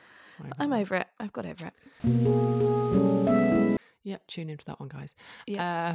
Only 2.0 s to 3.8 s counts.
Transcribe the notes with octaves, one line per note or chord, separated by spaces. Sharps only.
B2 A#3
G#4
G#4
F#3 G3 C#4 A4
G#3 B3 E5
G#3 E4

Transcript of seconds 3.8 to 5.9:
Yep, tune into that one, guys. Yeah.